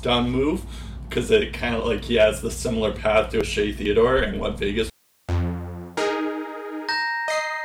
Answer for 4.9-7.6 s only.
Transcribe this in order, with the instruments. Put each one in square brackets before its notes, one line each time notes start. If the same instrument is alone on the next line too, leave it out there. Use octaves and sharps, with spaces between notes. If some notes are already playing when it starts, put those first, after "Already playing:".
[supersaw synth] F2
D#4 G#4 A#4
[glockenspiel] A#5 G6 A#6
[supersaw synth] D#5 C7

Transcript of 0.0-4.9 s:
Dunn move because it kind of like he has the similar path to Shea Theodore and what Vegas